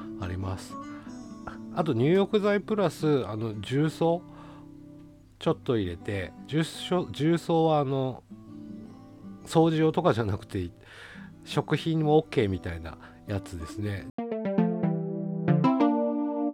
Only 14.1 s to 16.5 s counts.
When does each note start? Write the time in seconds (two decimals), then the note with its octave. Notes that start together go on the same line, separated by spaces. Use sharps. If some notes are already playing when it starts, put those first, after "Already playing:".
14.18 A#3
14.31 A3
14.45 G3
14.58 F3 A3
14.83 E3 G3
15.48 D3 F3
15.64 C4 E4
15.80 A#3 D4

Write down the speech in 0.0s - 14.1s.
あります。あと入浴剤プラスあの重曹ちょっと入れて重曹はあの掃除用とかじゃなくて 食品も OK みたいなやつですね。